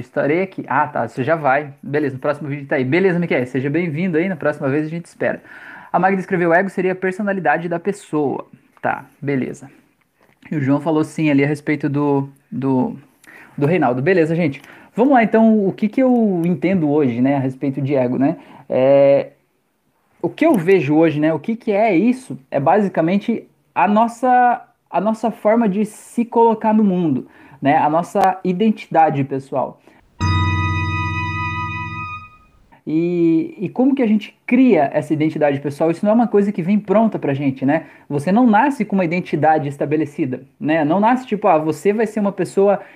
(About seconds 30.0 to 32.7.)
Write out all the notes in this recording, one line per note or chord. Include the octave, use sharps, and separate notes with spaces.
F#2 A2 D#3 B5 D#6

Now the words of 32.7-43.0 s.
E, e, como que a gente cria essa identidade pessoal? Isso não é uma coisa que vem pronta pra gente, né? Você não nasce com uma identidade estabelecida, né? Não nasce tipo, ah, você vai ser uma pessoa